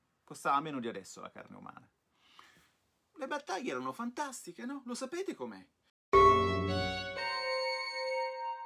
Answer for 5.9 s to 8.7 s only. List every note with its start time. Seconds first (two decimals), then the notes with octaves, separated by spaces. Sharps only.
6.13 A#1 F#2 G4 E5
6.68 C#5 F#5
7.17 C5 A#5 C#7